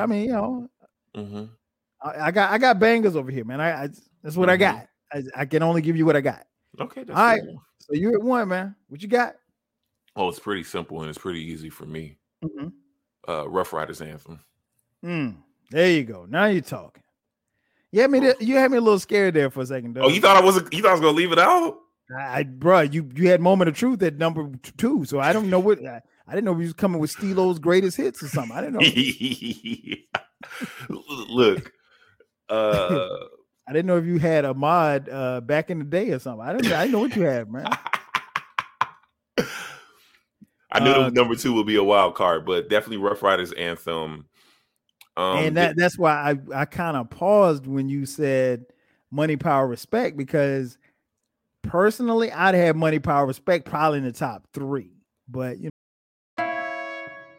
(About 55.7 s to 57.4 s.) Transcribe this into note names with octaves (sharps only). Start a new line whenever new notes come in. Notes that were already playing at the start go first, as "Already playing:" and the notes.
E4 C#5 F5